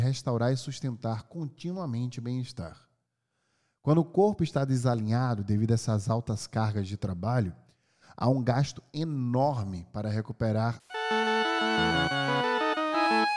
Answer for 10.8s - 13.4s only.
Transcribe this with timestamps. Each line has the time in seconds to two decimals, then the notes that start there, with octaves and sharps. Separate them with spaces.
10.94 A4 F#5
11.11 A3
11.27 A4
11.45 E4
11.61 A3
11.77 E2
11.94 C#3
12.11 C#3
12.28 B3
12.44 A4
12.61 D#4
12.77 D#4
12.94 E4 G#5
13.10 A3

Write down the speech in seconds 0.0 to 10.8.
restaurar e sustentar continuamente o bem-estar. Quando o corpo está desalinhado devido a essas altas cargas de trabalho, há um gasto enorme para recuperar